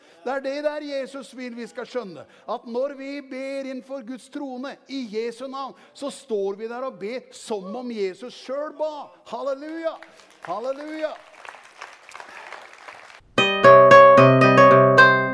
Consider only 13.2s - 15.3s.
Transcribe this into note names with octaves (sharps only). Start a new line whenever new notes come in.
G3 D#5
C3 C#5
C4 C#5
C3 D#5
G3 D#5
C#5
C3
C4 C5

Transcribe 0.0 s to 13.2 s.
Det er det der Jesus vil vi skal skjønne. At når vi ber innenfor Guds trone i Jesu navn, så står vi der og ber som om Jesus sjøl ba. Halleluja! Halleluja!